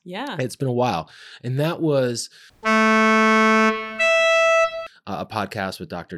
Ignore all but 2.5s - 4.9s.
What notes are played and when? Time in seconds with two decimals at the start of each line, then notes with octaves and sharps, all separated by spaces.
2.64 A3
3.99 E5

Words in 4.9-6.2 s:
uh, a podcast with Dr.